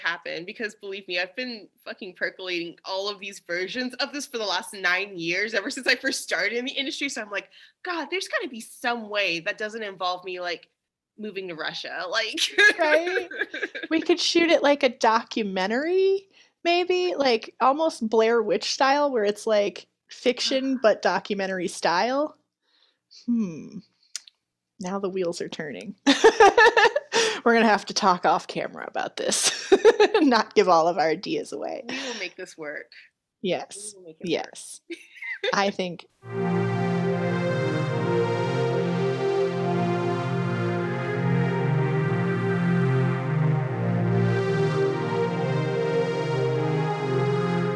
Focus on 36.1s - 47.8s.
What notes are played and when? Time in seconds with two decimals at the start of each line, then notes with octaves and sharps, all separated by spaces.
36.21 A#2 F3 G4
36.63 C3 F3
37.04 A#2 F3 C5
37.45 C3 D#3
37.86 A#2 F3 A#4
38.26 C3 F3
38.68 C3 F3 G4
39.08 C3 F3
39.49 A#2 F3 F4
39.91 C3 F3
40.32 A#2 F3 F4
40.72 C3 F3 G#4
41.13 C3 F3 A#4
41.54 C3 D#3 G4
41.95 A#2 F3
42.37 C3 F3
42.77 C3 F3
43.17 C3 D#3
43.59 A#2 F3
43.99 A#2 F3 G4
44.41 C3 D#3
44.82 A#2 F3 A#4
45.22 C3 D#3 C5
45.63 C3 A#4
45.69 F3
46.04 C3 D#3
46.45 C3 D#3 G#4
46.87 C3 F3
47.28 C3 F3